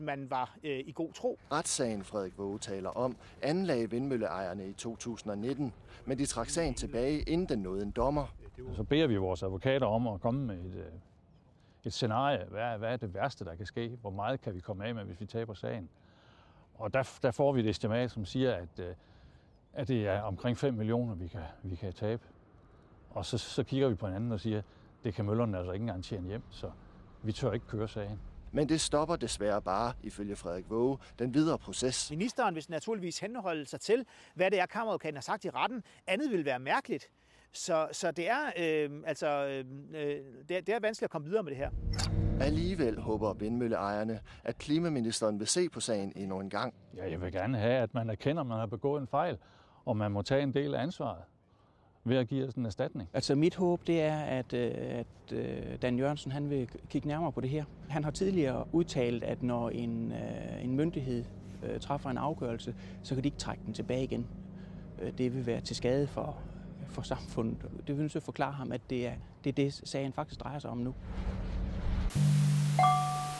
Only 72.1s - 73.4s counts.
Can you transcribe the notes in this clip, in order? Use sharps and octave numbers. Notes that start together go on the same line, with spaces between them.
D3 G3
F#5 D6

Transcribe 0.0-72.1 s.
man var øh, i god tro. Retssagen, Frederik Våge taler om, anlagde vindmølleejerne i 2019, men de trak sagen tilbage, inden den nåede en dommer. Så beder vi vores advokater om at komme med et, øh, et scenarie. Hvad er, hvad er det værste, der kan ske? Hvor meget kan vi komme af med, hvis vi taber sagen? Og der, der får vi et estimat, som siger, at, øh, at det er omkring 5 millioner, vi kan, vi kan tabe. Og så, så kigger vi på hinanden og siger, det kan møllerne altså ikke engang tjene hjem, så vi tør ikke køre sagen. Men det stopper desværre bare, ifølge Frederik Våge, den videre proces. Ministeren vil naturligvis henholde sig til, hvad det er, kammeradvokaten har sagt i retten. Andet vil være mærkeligt. Så, så det, er, øh, altså, øh, det, er, det er vanskeligt at komme videre med det her. Alligevel håber vindmølleejerne, at klimaministeren vil se på sagen endnu en gang. Ja, jeg vil gerne have, at man erkender, at man har begået en fejl, og man må tage en del af ansvaret ved at give os en erstatning. Altså mit håb det er, at, øh, at øh, Dan Jørgensen han vil kigge nærmere på det her. Han har tidligere udtalt, at når en, øh, en myndighed træffer en afgørelse, så kan de ikke trække den tilbage igen. Det vil være til skade for, for samfundet. Det vil jeg forklare ham, at det er, det er det, sagen faktisk drejer sig om nu.